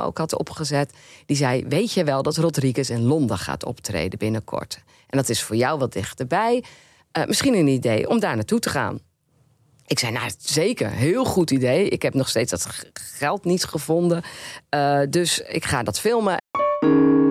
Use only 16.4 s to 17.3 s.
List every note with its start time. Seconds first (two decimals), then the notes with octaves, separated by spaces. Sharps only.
16.55 D5 C#6
16.82 D#3 C#4 G#4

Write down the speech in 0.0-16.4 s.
ook had opgezet. Die zei: Weet je wel dat Rodriguez in Londen gaat optreden binnenkort? En dat is voor jou wat dichterbij. Uh, misschien een idee om daar naartoe te gaan. Ik zei: Nou, zeker, heel goed idee. Ik heb nog steeds dat geld niet gevonden. Uh, dus ik ga dat filmen